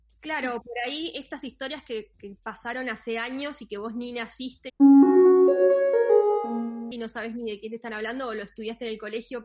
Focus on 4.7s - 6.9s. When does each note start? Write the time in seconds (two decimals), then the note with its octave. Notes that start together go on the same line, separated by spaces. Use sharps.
4.80 C#4
5.03 F#4
5.25 F#4
5.48 C#5
5.70 C#5
5.93 A#4
6.09 G#4
6.27 G#4
6.44 A#3